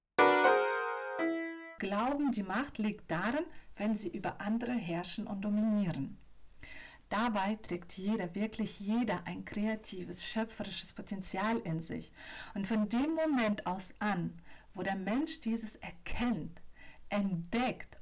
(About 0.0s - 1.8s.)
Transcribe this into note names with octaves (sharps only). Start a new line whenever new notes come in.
D4 F#4 A#4 B4 D5
G#4 A#4 C5 F#5
E4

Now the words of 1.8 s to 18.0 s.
glauben, die Macht liegt darin, wenn sie über andere herrschen und dominieren. Dabei trägt jeder, wirklich jeder, ein kreatives, schöpferisches Potenzial in sich. Und von dem Moment aus an, wo der Mensch dieses erkennt, entdeckt